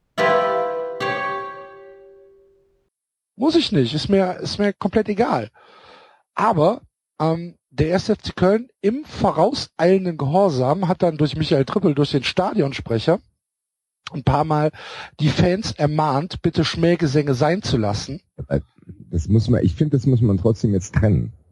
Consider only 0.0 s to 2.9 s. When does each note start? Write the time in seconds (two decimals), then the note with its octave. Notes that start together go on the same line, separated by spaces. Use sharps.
0.18 E4 F4 G4 B4
1.00 G4 C#5